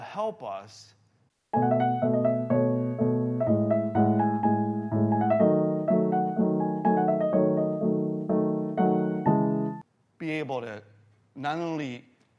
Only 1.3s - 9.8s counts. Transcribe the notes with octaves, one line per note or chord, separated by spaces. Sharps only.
B2 A3 G#5
F#5
E5
F#5
B2 A3 E5
D#5
E5
B2 A3 C#5
B2 A3
E5
A2 G#3 D#5
E5
A2 G#3 F#5
G#5
A2 G#3 G#5
A2 G#3
G#5
F#5
E5
D#3 F#3 A3 D#5
D#3 F#3 A3 E5
F#5
D#3 F#3 A3
G#5
D#3 F#3 A3 G#5
F#5
E5
D#5
D#3 F#3 A3 C#5
D#5
D#3 F#3 A3
D#3 F#3 A3
D#3 F#3 A3 F#5
C#3 E3 G#3 A5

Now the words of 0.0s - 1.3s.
help us